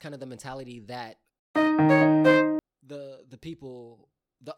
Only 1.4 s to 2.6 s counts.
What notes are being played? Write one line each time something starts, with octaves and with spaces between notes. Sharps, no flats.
D#4 D#5
D#3
C#5
D#4
D#4 C5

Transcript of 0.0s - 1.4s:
kind of the mentality that